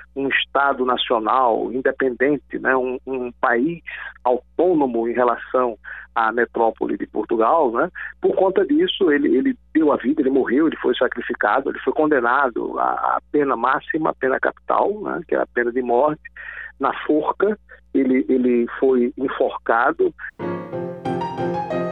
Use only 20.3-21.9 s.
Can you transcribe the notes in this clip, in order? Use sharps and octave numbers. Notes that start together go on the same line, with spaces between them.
G#2 F3 A#3 C#4
C3 F3 C4
C3 F3 C4 G5
A#5
C3 F3 C4 G5
G#5
C3 F3 C4 D#5